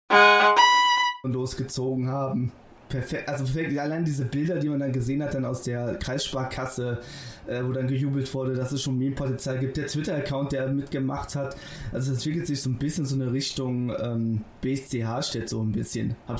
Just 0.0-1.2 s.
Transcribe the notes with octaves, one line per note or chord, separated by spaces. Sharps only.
G#3 F#5
B5